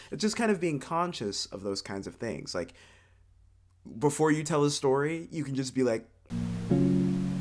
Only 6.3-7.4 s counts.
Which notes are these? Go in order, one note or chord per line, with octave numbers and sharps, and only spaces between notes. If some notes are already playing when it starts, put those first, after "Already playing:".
Already playing: A2 F3 A#3
C#3 F#3 A3 C#4 F4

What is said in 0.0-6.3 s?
It's just kind of being conscious of those kinds of things. Like before you tell a story, you can just be like